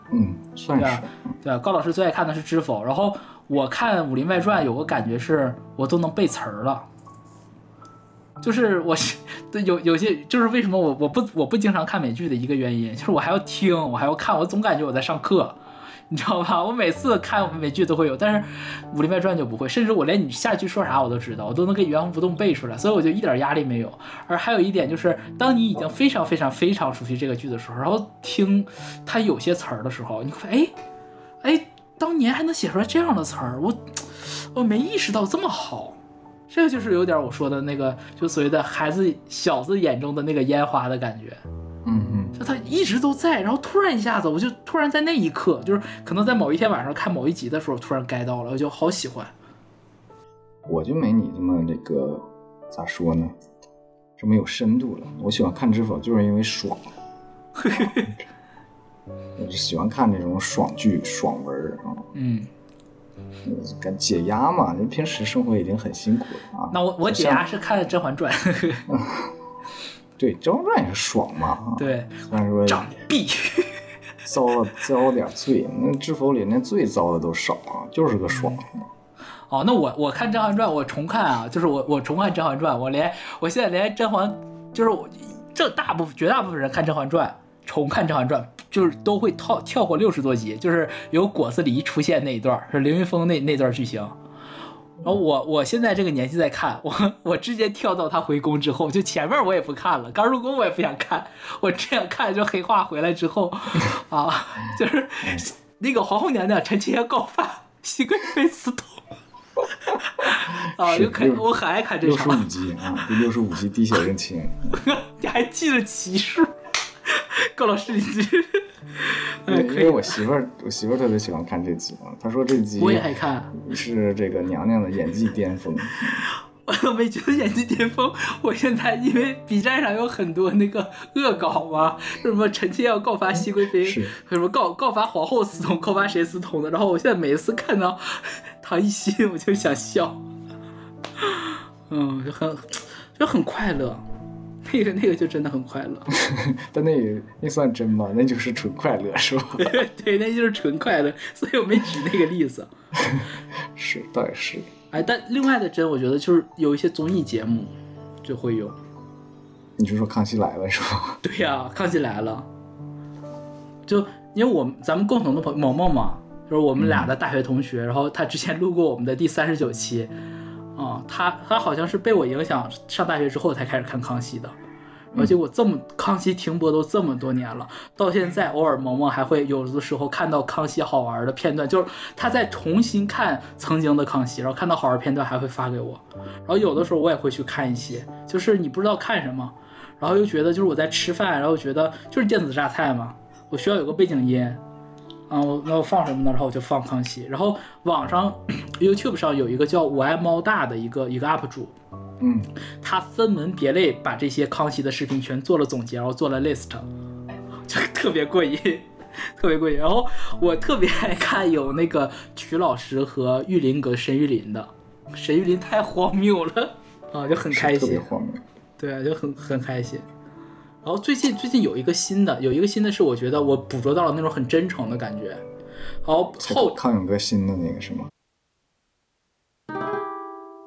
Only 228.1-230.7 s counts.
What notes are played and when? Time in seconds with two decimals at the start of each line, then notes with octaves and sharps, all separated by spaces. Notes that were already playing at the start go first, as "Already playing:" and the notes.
229.69 D#4
229.75 G4
229.81 E4
229.87 G#4
229.93 G4